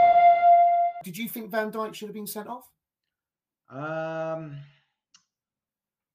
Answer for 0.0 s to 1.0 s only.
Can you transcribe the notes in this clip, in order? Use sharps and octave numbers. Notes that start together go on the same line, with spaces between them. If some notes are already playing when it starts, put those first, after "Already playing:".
Already playing: F5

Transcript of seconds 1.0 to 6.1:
Did you think Van Dijk should have been sent off? Um,